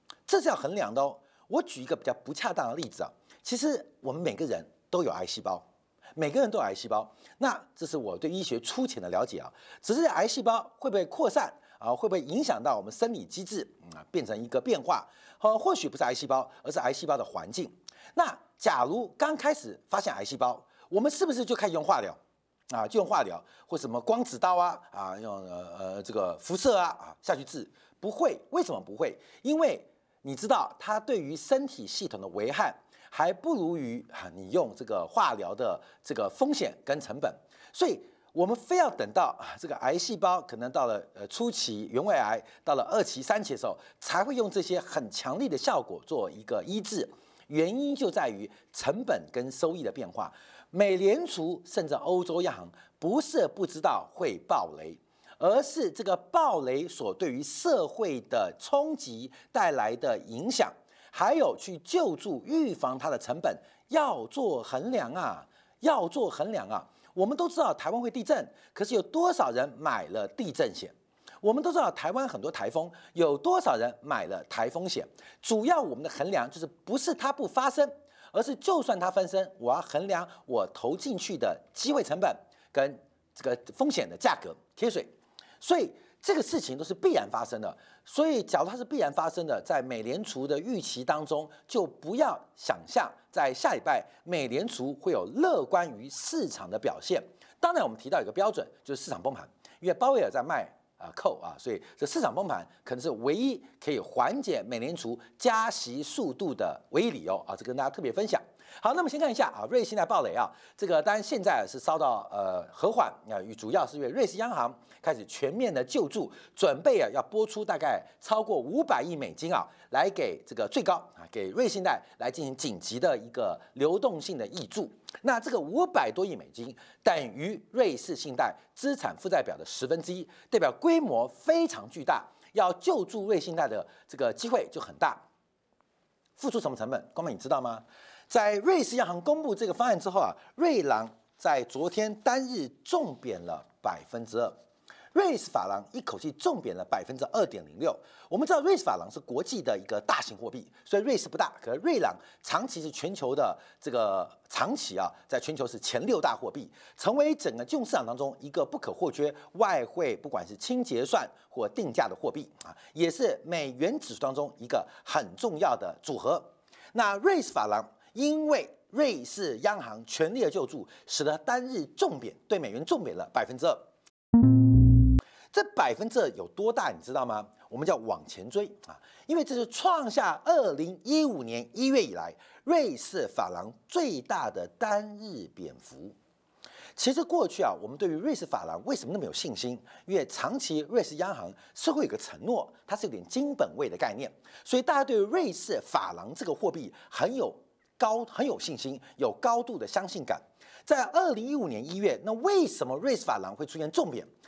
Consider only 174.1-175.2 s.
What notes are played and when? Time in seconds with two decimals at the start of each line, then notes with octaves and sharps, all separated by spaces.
174.34 A#3
174.42 A#2 C4
174.73 A#1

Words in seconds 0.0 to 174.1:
这是要衡量的哦。我举一个比较不恰当的例子啊，其实我们每个人都有癌细胞，每个人都有癌细胞。那这是我对医学粗浅的了解啊，只是癌细胞会不会扩散啊，会不会影响到我们生理机制啊，变成一个变化？呃，或许不是癌细胞，而是癌细胞的环境。那假如刚开始发现癌细胞，我们是不是就开始用化疗？啊，就用化疗或什么光子刀啊，啊，用呃呃这个辐射啊啊下去治，不会，为什么不会？因为你知道它对于身体系统的危害还不如于啊你用这个化疗的这个风险跟成本，所以我们非要等到啊这个癌细胞可能到了呃初期原位癌，到了二期三期的时候，才会用这些很强力的效果做一个医治。原因就在于成本跟收益的变化。美联储甚至欧洲央行不是不知道会暴雷，而是这个暴雷所对于社会的冲击带来的影响，还有去救助、预防它的成本要做衡量啊，要做衡量啊。我们都知道台湾会地震，可是有多少人买了地震险？我们都知道台湾很多台风，有多少人买了台风险？主要我们的衡量就是不是它不发生，而是就算它发生，我要衡量我投进去的机会成本跟这个风险的价格贴水。所以这个事情都是必然发生的。所以假如它是必然发生的，在美联储的预期当中，就不要想象在下礼拜美联储会有乐观于市场的表现。当然，我们提到一个标准，就是市场崩盘，因为鲍威尔在卖。啊，扣啊，所以这市场崩盘可能是唯一可以缓解美联储加息速度的唯一理由啊，这跟大家特别分享。好，那么先看一下啊，瑞信在暴雷啊，这个当然现在是烧到呃和缓啊，与主要是因为瑞士央行开始全面的救助，准备啊要拨出大概超过五百亿美金啊，来给这个最高啊给瑞信贷来进行紧急的一个流动性的挹注。那这个五百多亿美金等于瑞士信贷资产负债表的十分之一，代表规模非常巨大，要救助瑞信贷的这个机会就很大。付出什么成本？光美你知道吗？在瑞士央行公布这个方案之后啊，瑞郎在昨天单日重贬了百分之二，瑞士法郎一口气重贬了百分之二点零六。我们知道瑞士法郎是国际的一个大型货币，所以瑞士不大，可是瑞郎长期是全球的这个长期啊，在全球是前六大货币，成为整个金融市场当中一个不可或缺外汇，不管是清结算或定价的货币啊，也是美元指数当中一个很重要的组合。那瑞士法郎。因为瑞士央行全力的救助，使得单日重贬对美元重贬了百分之二。